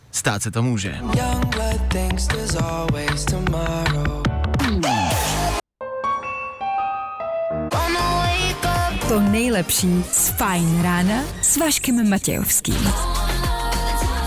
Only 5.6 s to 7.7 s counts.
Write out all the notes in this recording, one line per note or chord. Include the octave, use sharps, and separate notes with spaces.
C5
C#6
E7
G5
D#6
E5
D#2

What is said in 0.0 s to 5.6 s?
Stát se to může. Young blood thinks there's always tomorrow.